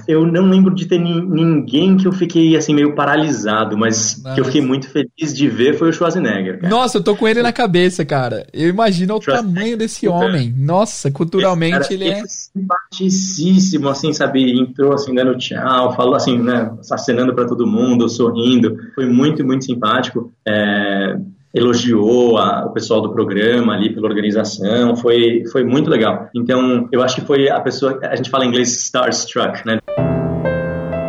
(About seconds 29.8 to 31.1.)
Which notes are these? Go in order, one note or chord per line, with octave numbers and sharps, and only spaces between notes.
D5
F1 E2 C3 E5
C5
E5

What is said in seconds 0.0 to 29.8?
Eu não lembro de ter ninguém que eu fiquei, assim, meio paralisado, mas que eu fiquei muito feliz de ver foi o Schwarzenegger. Cara. Nossa, eu tô com ele na cabeça, cara. Eu imagino o tamanho desse homem. Nossa, culturalmente cara, ele é... simpaticíssimo, assim, sabe? Entrou, assim, dando tchau, falou, assim, né, acenando para todo mundo, sorrindo. Foi muito, muito simpático. É elogiou a, o pessoal do programa ali pela organização, foi, foi muito legal. Então, eu acho que foi a pessoa, a gente fala em inglês starstruck, né, de